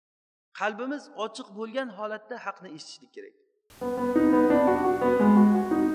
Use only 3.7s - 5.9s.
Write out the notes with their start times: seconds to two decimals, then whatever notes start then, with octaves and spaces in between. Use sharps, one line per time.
3.81 B3
3.97 B3
4.16 D#4
4.33 B3
4.50 D4
4.67 F#4
4.84 F#4
5.01 B3
5.20 G#3
5.36 F#4
5.54 F#4
5.71 D#4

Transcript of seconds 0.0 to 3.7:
Qalbimiz ochiq bo'lgan holatda haqni eshitishlik kerak.